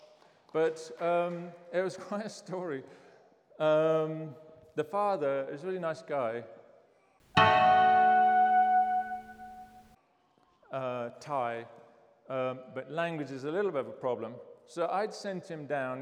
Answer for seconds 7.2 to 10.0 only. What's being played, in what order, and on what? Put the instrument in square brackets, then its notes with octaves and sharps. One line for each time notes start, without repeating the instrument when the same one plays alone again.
[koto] A3 F#4 D#5 [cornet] F#5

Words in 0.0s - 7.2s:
but um, it was quite a story. Um, the father is a really nice guy,